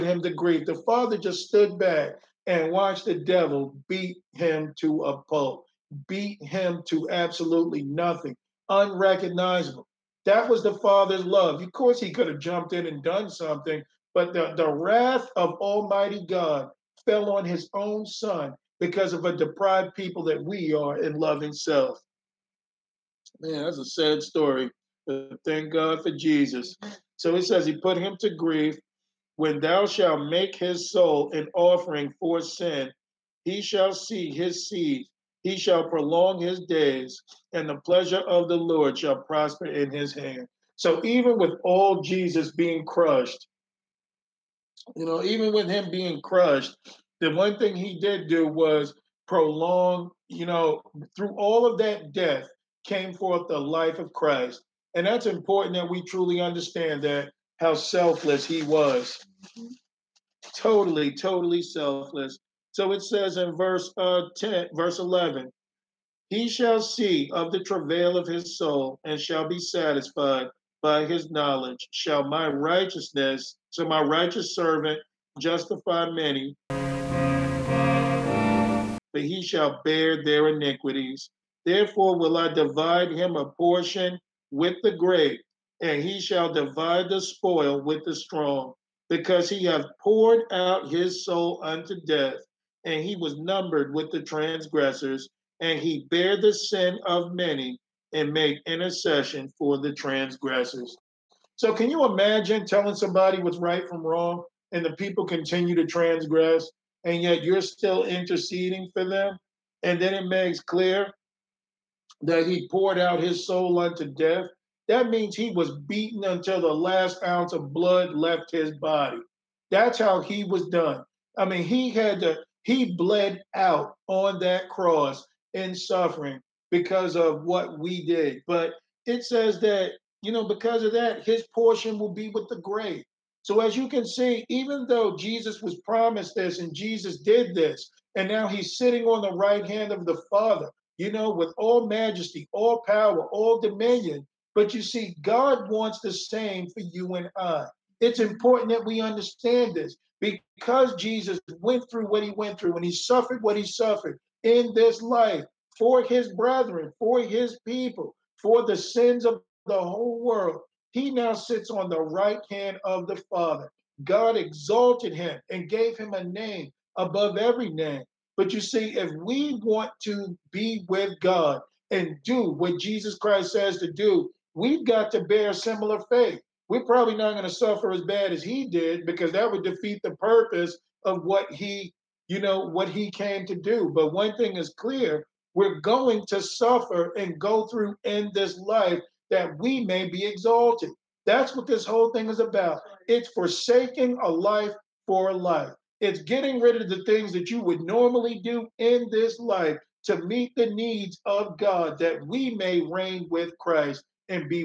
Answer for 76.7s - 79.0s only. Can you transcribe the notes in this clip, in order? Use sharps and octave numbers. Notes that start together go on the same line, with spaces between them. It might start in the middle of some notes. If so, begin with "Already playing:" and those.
Already playing: C#3 F3
E2 C#3 F3
C#3 F3 A#3
A2 E3 G3 A#3 D4